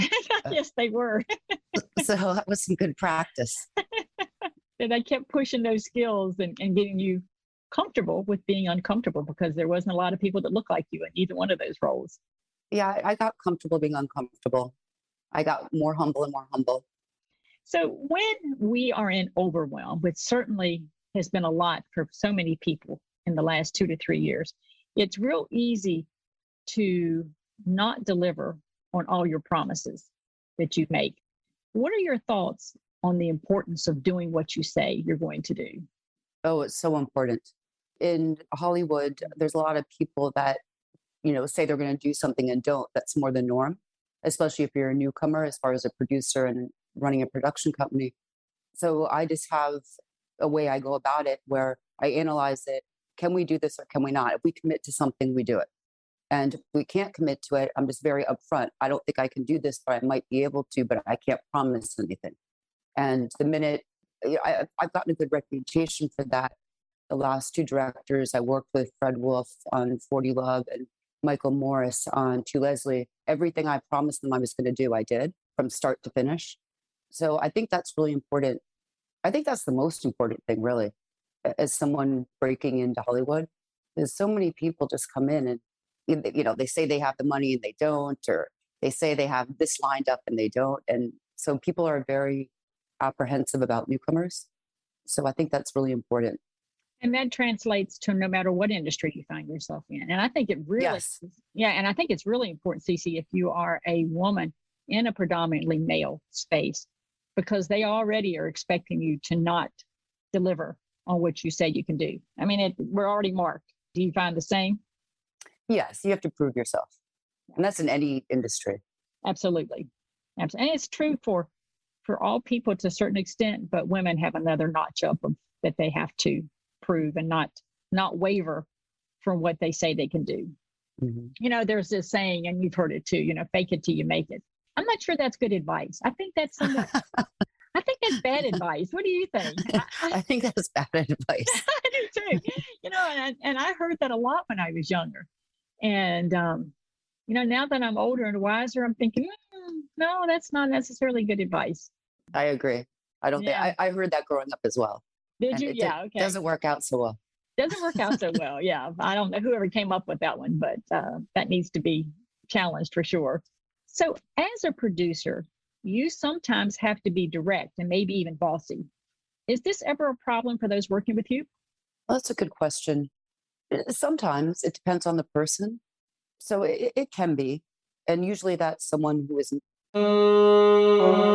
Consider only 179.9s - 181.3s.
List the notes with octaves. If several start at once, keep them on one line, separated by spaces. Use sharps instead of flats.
G#3
F#3
G#3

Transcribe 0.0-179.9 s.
yes, they were. so that was some good practice. and I kept pushing those skills and, and getting you comfortable with being uncomfortable because there wasn't a lot of people that looked like you in either one of those roles. Yeah, I got comfortable being uncomfortable. I got more humble and more humble. So when we are in overwhelm, which certainly has been a lot for so many people in the last two to three years, it's real easy to not deliver on all your promises that you make. What are your thoughts on the importance of doing what you say you're going to do? Oh, it's so important. In Hollywood, there's a lot of people that, you know, say they're going to do something and don't. That's more the norm, especially if you're a newcomer as far as a producer and running a production company. So I just have a way I go about it where I analyze it. Can we do this or can we not? If we commit to something, we do it. And we can't commit to it, I'm just very upfront. I don't think I can do this, but I might be able to, but I can't promise anything. And the minute I, have gotten a good reputation for that. The last two directors I worked with, Fred Wolf on 40 Love and Michael Morris on To Leslie, everything I promised them I was going to do, I did from start to finish. So I think that's really important. I think that's the most important thing, really, as someone breaking into Hollywood. There's so many people just come in and, you know, they say they have the money and they don't, or they say they have this lined up and they don't. And so people are very apprehensive about newcomers. So I think that's really important. And that translates to no matter what industry you find yourself in. And I think it really, yes. yeah, and I think it's really important, Cece, if you are a woman in a predominantly male space, because they already are expecting you to not deliver on what you say you can do. I mean, it, we're already marked. Do you find the same? Yes, you have to prove yourself. And that's in any industry. Absolutely. Absolutely. And it's true for for all people to a certain extent, but women have another notch up of, that they have to prove and not not waver from what they say they can do. Mm-hmm. You know, there's this saying, and you've heard it too. You know, fake it till you make it. I'm not sure that's good advice. I think that's somewhat. I think that's bad advice. What do you think? I, I think that's bad advice. I do too. You know, and and I heard that a lot when I was younger, and um, you know, now that I'm older and wiser, I'm thinking, mm, no, that's not necessarily good advice. I agree. I don't yeah. think I, I, heard that growing up as well. Did you? yeah. Okay. Doesn't work out so well. Doesn't work out so well. Yeah. I don't know whoever came up with that one, but uh, that needs to be challenged for sure. So, as a producer, you sometimes have to be direct and maybe even bossy. Is this ever a problem for those working with you? Well, that's a good question. Sometimes it depends on the person. So it, it can be. And usually that's someone who isn't,